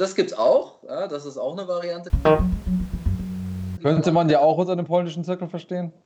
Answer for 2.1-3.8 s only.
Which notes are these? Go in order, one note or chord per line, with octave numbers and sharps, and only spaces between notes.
C#3
D#3
F#3
G#3
F#3
E3
E3
F#2
F#2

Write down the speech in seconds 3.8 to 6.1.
Könnte man ja auch unter einem polnischen Zirkel verstehen?